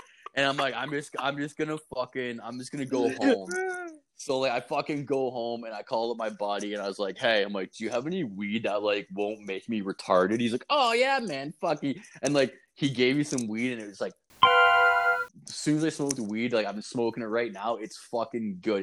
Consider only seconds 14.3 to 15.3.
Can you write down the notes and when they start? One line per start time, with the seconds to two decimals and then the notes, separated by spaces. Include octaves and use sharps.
14.43 B4 F5 G5 C6 F6